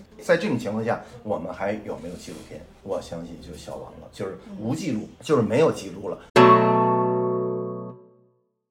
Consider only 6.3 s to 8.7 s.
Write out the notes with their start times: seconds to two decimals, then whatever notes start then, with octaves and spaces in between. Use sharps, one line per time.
6.36 B2 F#3 A3 A5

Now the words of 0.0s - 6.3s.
在这种情况下，我们还有没有纪录片？我相信就消亡了，就是无记录，就是没有记录了。